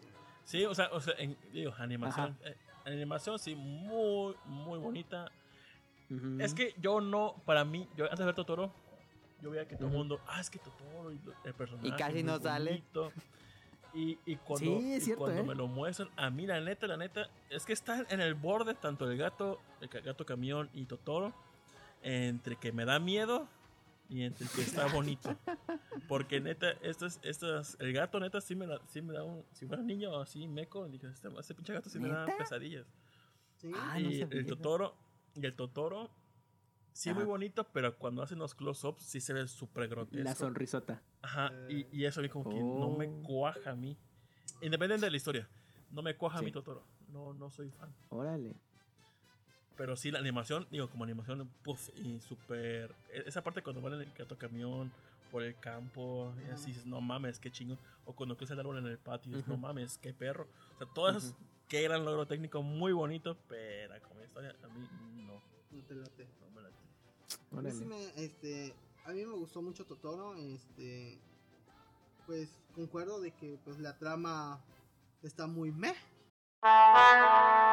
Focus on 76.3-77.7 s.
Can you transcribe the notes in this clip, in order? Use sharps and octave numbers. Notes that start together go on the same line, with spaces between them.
A3
B3
A3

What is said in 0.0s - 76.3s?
Sí, o sea, o sea en, digo, animación. eh, animación sí, muy, muy bonita. Es que yo no, para mí, yo antes de ver Totoro, yo veía que todo el mundo, ah, es que Totoro, y el personaje. Y casi no sale. bonito". Y, y cuando, Sí, es y cierto, cuando ¿eh? me lo muestran, a mí la neta, la neta, es que está en el borde tanto el gato, el gato camión y Totoro, entre que me da miedo y entre que está bonito. Porque neta, estas, estas, el gato neta sí me, da- sí me da un, si fuera niño así meco, dije, este, ese pinche gato sí me da ¿Neta? pesadillas. Sí. Ah, no y sabía. el Totoro, y el Totoro, sí Ajá. muy bonito, pero cuando hacen los close-ups sí se ve súper grotesco. La sonrisota. Ajá, y, y eso a mí como que no me Oh. cuaja a mí. Independiente de la historia, no me cuaja a mí Totoro. No, no soy fan. Órale. Pero sí, la animación, digo, como animación, puff, y súper... e- Esa parte cuando van en el gato camión, por el campo y así dices, no mames, qué chingón. O cuando crece el árbol en el patio, dices, no mames, qué perro. O sea, todo eso, qué gran logro técnico, muy bonito, pero como historia, a mí no, No te late. no me late. A mí, Órale. sí me, este, a mí me gustó mucho Totoro, este, pues concuerdo de que pues la trama está muy meh,